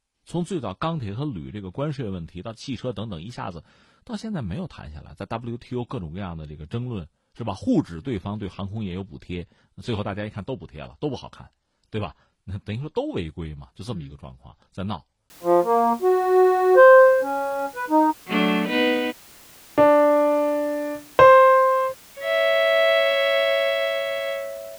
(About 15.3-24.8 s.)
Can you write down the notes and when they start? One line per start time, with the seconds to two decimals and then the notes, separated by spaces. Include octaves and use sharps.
15.43 F3
15.63 A#3
16.02 F#4
16.77 C5
17.22 C#4
17.76 B4
17.90 D#4
18.27 F#3 A3 D4
18.69 B3 D#4 B4
19.78 D4
21.19 C5
22.21 C#5 E5